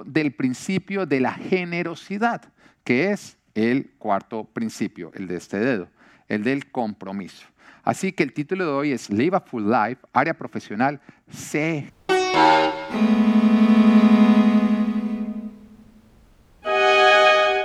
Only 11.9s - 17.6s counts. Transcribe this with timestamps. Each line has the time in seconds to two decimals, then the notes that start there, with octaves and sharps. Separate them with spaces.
12.09 F#4
12.34 D#2
12.92 G#3 A3 B3
16.67 G4 D#5 F#5 G#5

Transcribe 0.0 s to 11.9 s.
del principio de la generosidad, que es el cuarto principio, el de este dedo, el del compromiso. Así que el título de hoy es Live a Full Life, área profesional, sé